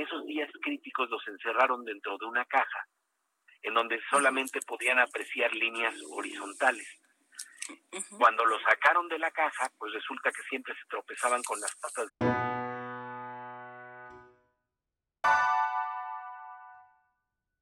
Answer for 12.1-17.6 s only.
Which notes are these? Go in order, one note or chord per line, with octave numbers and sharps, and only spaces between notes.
B2 B3
F#5 A5 B5 D6 F#6 A6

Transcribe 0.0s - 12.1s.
esos días críticos los encerraron dentro de una caja, en donde solamente podían apreciar líneas horizontales. Cuando los sacaron de la caja, pues resulta que siempre se tropezaban con las patas